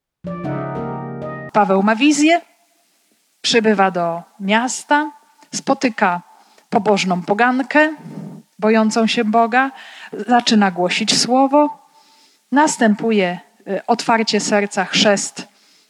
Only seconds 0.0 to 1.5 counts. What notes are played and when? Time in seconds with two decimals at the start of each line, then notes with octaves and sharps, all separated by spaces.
0.24 F3 D5
0.44 C#3 G#3 C#4 D#4 E5 F#5
0.75 A#3 G4 A#4
1.22 D#5